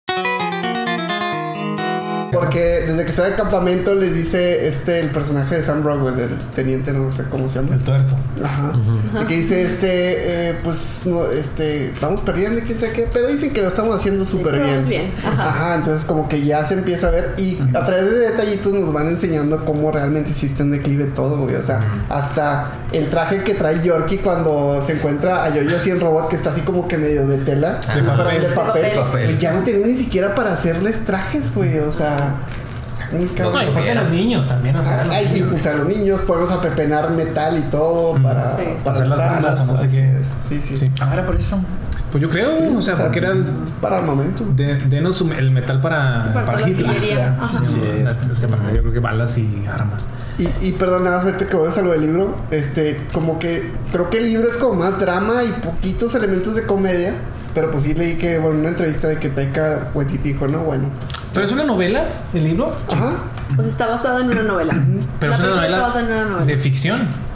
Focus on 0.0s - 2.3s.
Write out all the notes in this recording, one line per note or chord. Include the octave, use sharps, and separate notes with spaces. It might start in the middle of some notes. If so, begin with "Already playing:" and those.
F#4
F#3
B4
F3 G#4
G4
A#3 F#4
F#4
F3 F4
E4
G#3 F4
F4
D#3
G#3
E3 F#4
G#3